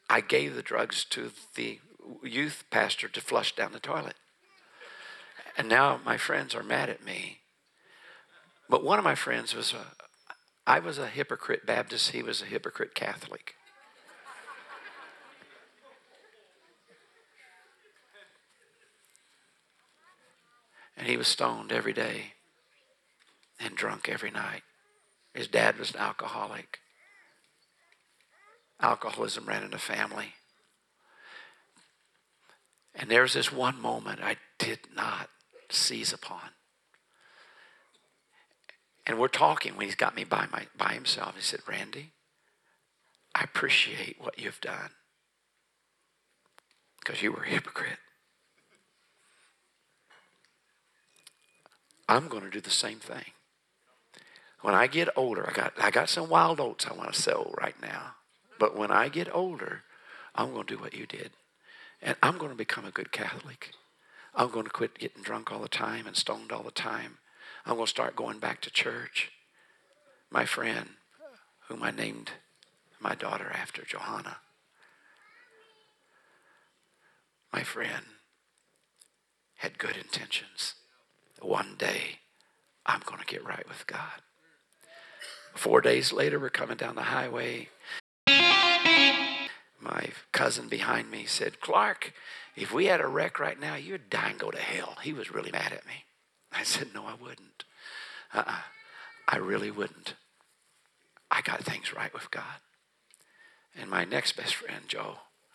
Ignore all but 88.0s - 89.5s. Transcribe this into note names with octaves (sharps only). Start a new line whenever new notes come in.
C#4
F4
G4
F4
E4
C#4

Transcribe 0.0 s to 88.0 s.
I gave the drugs to the youth pastor to flush down the toilet. And now my friends are mad at me. But one of my friends was a, I was a hypocrite Baptist, he was a hypocrite Catholic. And he was stoned every day and drunk every night. His dad was an alcoholic. Alcoholism ran in the family. And there was this one moment I did not seize upon. And we're talking when he's got me by, my, by himself. He said, Randy, I appreciate what you've done because you were a hypocrite. I'm going to do the same thing. When I get older, I got, I got some wild oats I want to sell right now. But when I get older, I'm going to do what you did. And I'm going to become a good Catholic. I'm going to quit getting drunk all the time and stoned all the time. I'm going to start going back to church. My friend, whom I named my daughter after, Johanna, my friend had good intentions. One day, I'm going to get right with God. Four days later, we're coming down the highway.